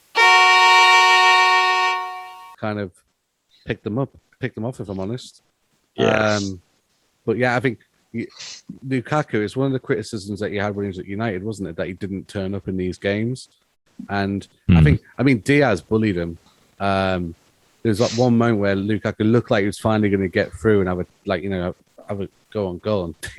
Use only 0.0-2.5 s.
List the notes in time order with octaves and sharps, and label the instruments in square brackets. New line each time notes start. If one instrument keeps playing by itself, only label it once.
[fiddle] F#4 A#4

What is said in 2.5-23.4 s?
kind of pick them up, pick them off. If I'm honest. Yeah. Um, but yeah, I think Lukaku is one of the criticisms that he had when he was at United, wasn't it? That he didn't turn up in these games, and I Hmm. think I mean Dias bullied him. Um, there was like one moment where Lukaku looked like he was finally going to get through and have a like you know have a go on goal, and